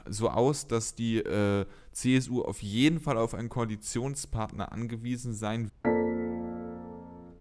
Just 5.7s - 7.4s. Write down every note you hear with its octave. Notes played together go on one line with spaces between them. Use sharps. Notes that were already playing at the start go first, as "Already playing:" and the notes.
F2 F3 A#3 A4 D5 B6